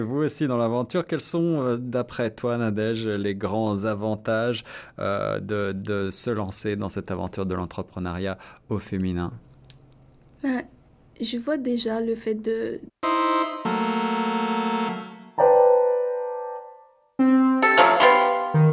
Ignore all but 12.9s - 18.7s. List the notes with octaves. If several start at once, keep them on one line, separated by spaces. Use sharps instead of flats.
D#4 E4 C5
F#3 A3 A#3
B4 C5 D5 G5 A5 A#5
C4
G4 A4
F3 F#3 A3 F5
B3 G4 C6
D#3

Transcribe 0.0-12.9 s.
vous aussi dans l'aventure. Quels sont, d'après toi, Nadège, les grands avantages euh, de, de se lancer dans cette aventure de l'entrepreneuriat au féminin? Ben, je vois déjà le fait de,